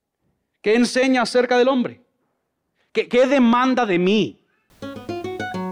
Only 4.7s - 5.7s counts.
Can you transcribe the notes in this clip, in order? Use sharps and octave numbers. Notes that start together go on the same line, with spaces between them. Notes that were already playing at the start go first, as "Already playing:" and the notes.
C#4
B3
F4
F#4
F#5
F#3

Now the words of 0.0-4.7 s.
¿Qué enseña acerca del hombre? ¿Qué, demanda de mí